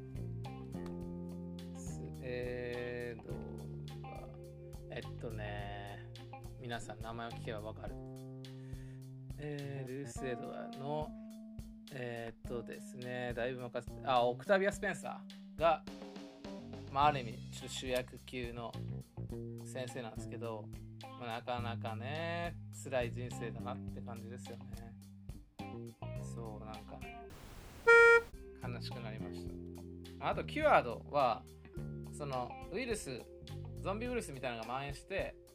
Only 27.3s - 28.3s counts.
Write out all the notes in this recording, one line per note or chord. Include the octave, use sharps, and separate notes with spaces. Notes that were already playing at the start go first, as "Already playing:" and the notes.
A#4